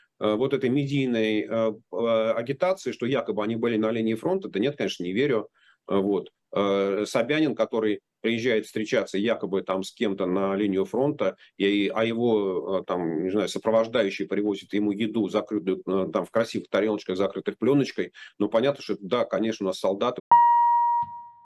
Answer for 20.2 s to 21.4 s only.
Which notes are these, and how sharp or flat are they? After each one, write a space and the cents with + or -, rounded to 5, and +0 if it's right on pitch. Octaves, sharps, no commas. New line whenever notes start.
A#5 +30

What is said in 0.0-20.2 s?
а, вот этой медийной агитации, что якобы они были на линии фронта, да нет, конечно, не верю. Вот. Собянин, который приезжает встречаться якобы там с кем-то на линию фронта, и, а его э, там, не знаю, сопровождающий привозит ему еду, закрытую э, там в красивых тарелочках, закрытых пленочкой, ну, понятно, что да, конечно, у нас солдаты,